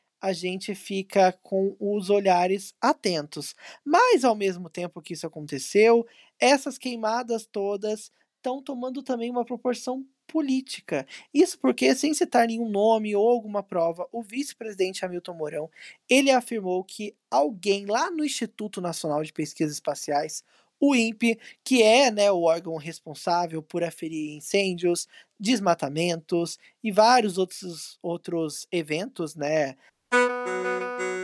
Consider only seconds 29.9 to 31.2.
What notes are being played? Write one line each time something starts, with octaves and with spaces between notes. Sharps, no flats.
B3
B3
F#3
B3
B3
F#3